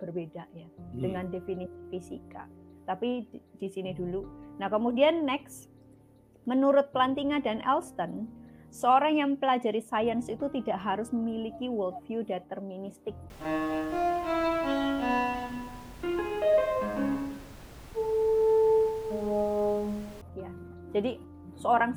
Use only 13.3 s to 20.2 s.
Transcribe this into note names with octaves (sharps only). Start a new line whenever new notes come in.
D#3
F4
E4
C#4
B3
F4
G#4
D#5
C5
G#2
C#3
A4
G#3